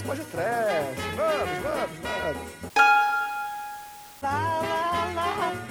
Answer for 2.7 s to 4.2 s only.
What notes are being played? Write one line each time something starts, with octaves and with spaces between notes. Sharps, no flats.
G#5 F6